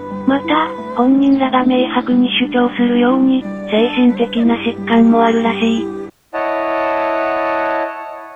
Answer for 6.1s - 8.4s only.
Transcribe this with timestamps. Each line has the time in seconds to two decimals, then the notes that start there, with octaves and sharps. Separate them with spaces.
6.34 E4 C#5 D#5 F#5 A5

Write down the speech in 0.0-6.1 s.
また、本人らが明白に主張するように、精神的な疾患もあるらしい。